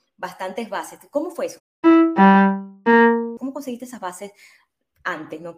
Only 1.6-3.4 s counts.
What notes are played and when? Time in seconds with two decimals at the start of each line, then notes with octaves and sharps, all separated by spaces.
1.84 E4
2.17 G3
2.87 A#3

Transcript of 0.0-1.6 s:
bastantes bases. ¿Cómo fue eso?